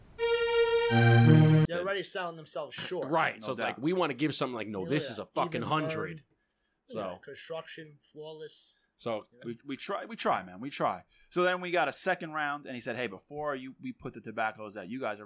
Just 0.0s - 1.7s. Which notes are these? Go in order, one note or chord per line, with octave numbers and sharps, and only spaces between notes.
A#4
A#2 G5 G6
D#3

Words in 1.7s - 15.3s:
They're then- already selling themselves short. right. No so it's doubt. like we want to give something like, no, Yeah, this is a fucking even hundred. Yeah, So construction, flawless. so We, we try we try man we try so then we got a second round and he said hey before you we put the tobaccos that you guys are